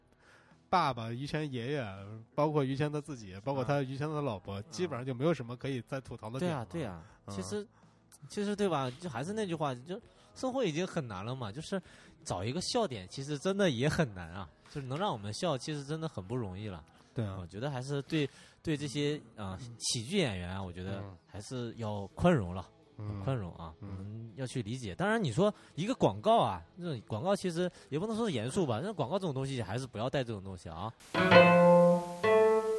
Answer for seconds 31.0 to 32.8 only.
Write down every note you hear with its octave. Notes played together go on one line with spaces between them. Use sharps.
E2 F#3
F3 B4 C5
A3